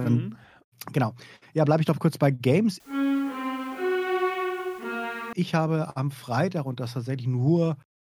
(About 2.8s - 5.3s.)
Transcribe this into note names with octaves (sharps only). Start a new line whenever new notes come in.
C#4
C4
F#4
A#3